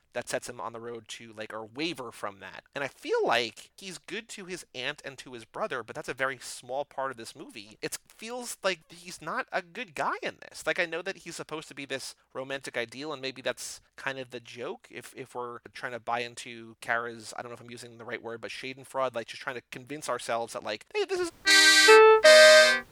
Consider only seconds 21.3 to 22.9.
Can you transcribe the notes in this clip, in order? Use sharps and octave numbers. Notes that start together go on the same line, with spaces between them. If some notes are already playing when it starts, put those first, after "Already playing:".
D#4 G4
A4
B3 G4 C5 D#5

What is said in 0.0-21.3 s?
that sets him on the road to like or waver from that. And I feel like he's good to his aunt and to his brother, but that's a very small part of this movie. It feels like he's not a good guy in this. Like I know that he's supposed to be this romantic ideal, and maybe that's kind of the joke. If if we're trying to buy into Kara's, I don't know if I'm using the right word, but Schadenfreude, like just trying to convince ourselves that like, hey, this is